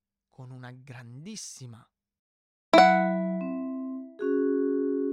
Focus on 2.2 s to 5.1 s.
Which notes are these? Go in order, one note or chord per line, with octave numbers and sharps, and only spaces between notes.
F#3 E4 F#5
C4
C#4 F#4 G#4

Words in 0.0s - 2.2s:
con una grandissima